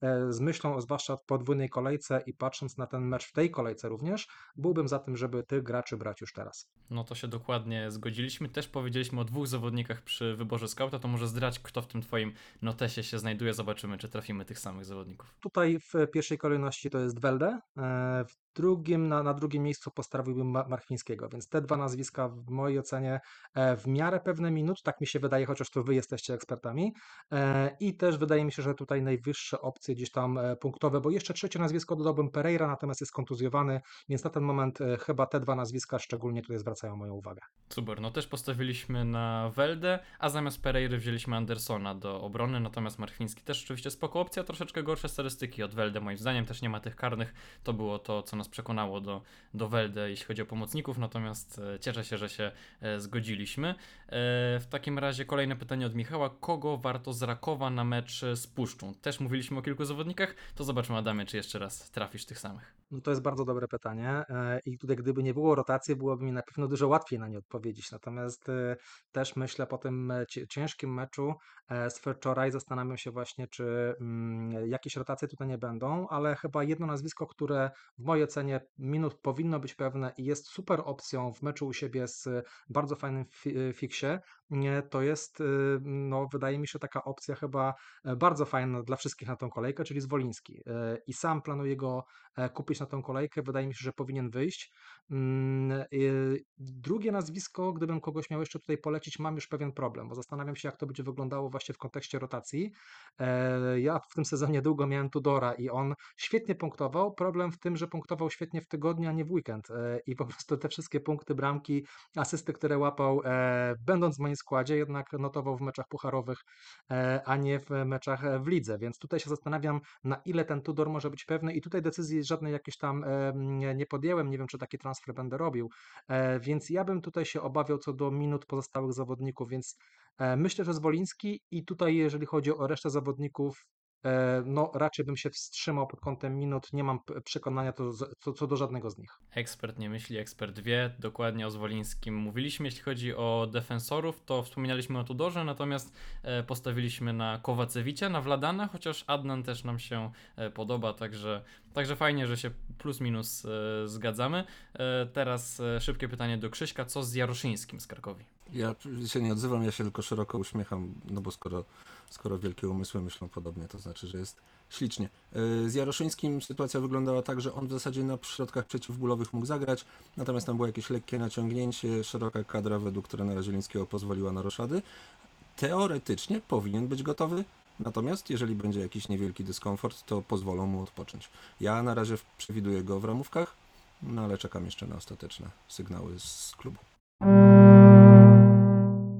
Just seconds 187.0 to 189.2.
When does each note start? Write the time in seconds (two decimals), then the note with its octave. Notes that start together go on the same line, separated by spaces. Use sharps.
187.24 A#2 G3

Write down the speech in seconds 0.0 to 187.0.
z myślą, zwłaszcza w podwójnej kolejce i patrząc na ten mecz w tej kolejce również, byłbym za tym, żeby tych graczy brać już teraz. No to się dokładnie zgodziliśmy. Też powiedzieliśmy o dwóch zawodnikach przy wyborze skauta, to może zdrać, kto w tym twoim notesie się znajduje, zobaczymy, czy trafimy tych samych zawodników. Tutaj w pierwszej kolejności to jest Welde, e, drugim, na, na drugim miejscu postawiłbym Ma- Marchwińskiego, więc te dwa nazwiska w mojej ocenie e, w miarę pewne minut, tak mi się wydaje, chociaż to wy jesteście ekspertami e, i też wydaje mi się, że tutaj najwyższe opcje gdzieś tam e, punktowe, bo jeszcze trzecie nazwisko dodałbym Pereira, natomiast jest kontuzjowany, więc na ten moment chyba te dwa nazwiska szczególnie tutaj zwracają moją uwagę. Super, no też postawiliśmy na Weldę, a zamiast Pereiry wzięliśmy Andersona do obrony, natomiast Marchwiński też oczywiście spoko opcja, troszeczkę gorsze statystyki od Weldę moim zdaniem, też nie ma tych karnych, to było to, co nas przekonało do, do Weldę, jeśli chodzi o pomocników, natomiast e, cieszę się, że się e, zgodziliśmy. E, w takim razie kolejne pytanie od Michała, kogo warto z Rakowa na mecz z Puszczą? Też mówiliśmy o kilku zawodnikach, to zobaczmy Adamie, czy jeszcze raz trafisz tych samych. No to jest bardzo dobre pytanie i tutaj gdyby nie było rotacji, byłoby mi na pewno dużo łatwiej na nie odpowiedzieć. Natomiast też myślę po tym ciężkim meczu z wczoraj zastanawiam się właśnie, czy mm, jakieś rotacje tutaj nie będą, ale chyba jedno nazwisko, które w mojej minut powinno być pewne i jest super opcją w meczu u siebie z e, bardzo fajnym fi- e, fiksie, to jest, e, no wydaje mi się taka opcja chyba e, bardzo fajna dla wszystkich na tą kolejkę, czyli Zwoliński. I sam planuję go e, kupić na tą kolejkę. Wydaje mi się, że powinien wyjść. Mm, y, Drugie nazwisko, gdybym kogoś miał jeszcze tutaj polecić, mam już pewien problem, bo zastanawiam się, jak to będzie wyglądało właśnie w kontekście rotacji. E, Ja w tym sezonie długo miałem Tudora i on świetnie punktował. Problem w tym, że punktował świetnie w tygodniu, a nie w weekend. E, I po prostu te wszystkie punkty, bramki, asysty, które łapał, e, będąc w moim składzie, jednak notował w meczach pucharowych, e, a nie w meczach w lidze. Więc tutaj się zastanawiam, na ile ten Tudor może być pewny i tutaj decyzji żadnej jakiejś tam nie, podjęłem, nie wiem czy taki transfer będę robił, więc ja bym tutaj się obawiał co do minut pozostałych zawodników, więc myślę, że Zwoliński i tutaj jeżeli chodzi o resztę zawodników, no raczej bym się wstrzymał pod kątem minut, nie mam przekonania to, co, co do żadnego z nich. Ekspert nie myśli, ekspert wie. Dokładnie o Zwolińskim mówiliśmy. Jeśli chodzi o defensorów, to wspominaliśmy o Tudorze, natomiast e, postawiliśmy na Kowacewicia, na Wladana, chociaż Adnan też nam się e, podoba, także, także fajnie, że się plus minus e, zgadzamy. E, teraz e, szybkie pytanie do Krzyśka. Co z Jaroszyńskim z Krakowi? Ja się nie odzywam, ja się tylko szeroko uśmiecham, no bo skoro, skoro wielkie umysły myślą podobnie, to znaczy, że jest ślicznie. Yy, Z Jaroszyńskim sytuacja wyglądała tak, że on w zasadzie na środkach przeciwbólowych mógł zagrać, natomiast tam było jakieś lekkie naciągnięcie, szeroka kadra według trenera Zielińskiego pozwoliła na roszady. Teoretycznie powinien być gotowy, natomiast jeżeli będzie jakiś niewielki dyskomfort, to pozwolą mu odpocząć. Ja na razie przewiduję go w ramówkach, no ale czekam jeszcze na ostateczne sygnały z klubu.